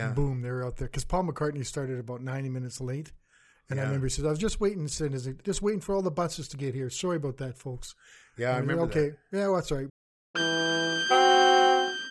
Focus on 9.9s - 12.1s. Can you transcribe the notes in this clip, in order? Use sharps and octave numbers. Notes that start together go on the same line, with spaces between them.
E3 G6
C4 F#4